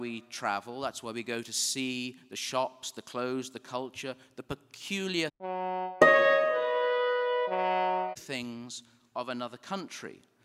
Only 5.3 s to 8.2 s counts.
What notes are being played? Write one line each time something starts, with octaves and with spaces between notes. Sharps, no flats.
F#3
C#5 D#5
B4
F#3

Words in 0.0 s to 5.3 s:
we travel. That's why we go to see the shops, the clothes, the culture, the peculiar